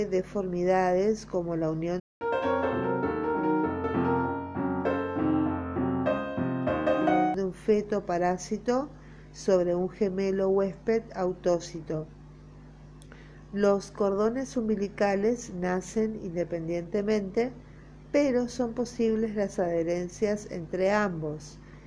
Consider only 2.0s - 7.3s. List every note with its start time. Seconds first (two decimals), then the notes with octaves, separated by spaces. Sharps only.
2.21 A#4
2.32 C5
2.42 F2 A#4 C#5
2.63 A4 C5
2.73 C3 F#3
2.83 A#4
3.03 D#2 A4
3.23 A#4
3.34 D#3 F#3
3.43 A#4
3.63 F1 A4
3.84 A4
3.94 F2 C3 F3
4.04 A#4
4.24 F#1
4.55 F2 C#3 F#3
4.85 F#1 A4 C5
5.16 F2 C3 D#3
5.46 F1
5.76 F2 C3 F#3
6.06 C#2 C5 D#5
6.37 C3 F3
6.67 D#2 C5 D#5
6.87 C5 D#5
6.97 D#3 F#3
7.07 D#5 F#5